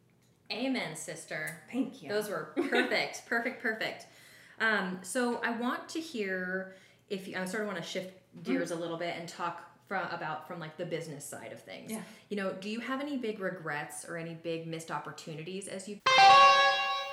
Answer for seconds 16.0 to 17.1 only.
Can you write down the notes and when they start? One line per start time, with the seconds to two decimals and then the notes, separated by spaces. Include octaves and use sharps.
16.07 C5
16.18 G4
16.29 C#5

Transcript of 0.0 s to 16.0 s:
amen sister thank you Those were perfect, perfect, perfect. Um, so I want to hear if you, I sort of want to shift gears a little bit and talk from about from like the business side of things. Yeah. You know, do you have any big regrets or any big missed opportunities as you've